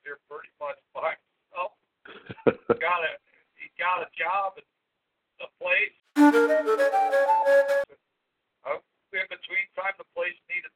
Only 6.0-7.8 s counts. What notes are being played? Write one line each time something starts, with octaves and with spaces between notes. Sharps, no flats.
D4
A#4
D#5
A4
C#5
G5
C#5
A5
C#5
C#5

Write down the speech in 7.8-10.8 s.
and uh, in between time the place needed